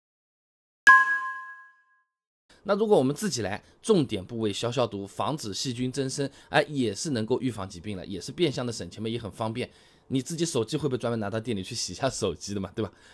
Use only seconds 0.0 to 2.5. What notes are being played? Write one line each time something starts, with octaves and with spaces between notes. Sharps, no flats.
C6 G#6